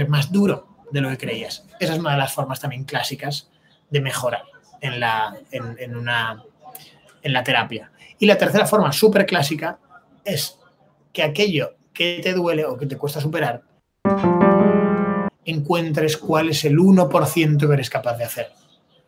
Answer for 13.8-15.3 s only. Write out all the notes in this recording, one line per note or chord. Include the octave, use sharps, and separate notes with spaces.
G3
F3
G3
G#3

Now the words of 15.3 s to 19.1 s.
encuentres cuál es el 1% que eres capaz de hacer.